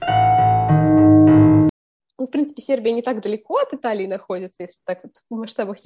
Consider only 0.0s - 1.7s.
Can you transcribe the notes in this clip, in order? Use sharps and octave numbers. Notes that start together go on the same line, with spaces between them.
F5
A1 F#5
A1
D#3
G#2
A1